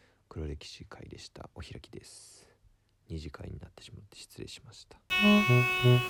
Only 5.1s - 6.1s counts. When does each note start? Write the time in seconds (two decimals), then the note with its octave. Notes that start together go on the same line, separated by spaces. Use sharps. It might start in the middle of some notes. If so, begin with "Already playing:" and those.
Already playing: F#4
5.20 G#3
5.47 B2
5.83 B2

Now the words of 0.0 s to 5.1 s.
黒歴史会でした。お開きです。2次会になってしまって失礼しました。